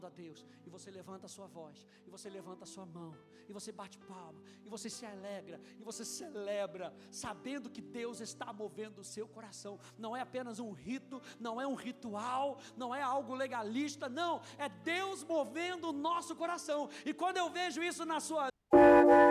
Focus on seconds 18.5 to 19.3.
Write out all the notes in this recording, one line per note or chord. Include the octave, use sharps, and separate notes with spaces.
D4 F4 B4 D5 G#5 B5
B4 D5 G#5 B5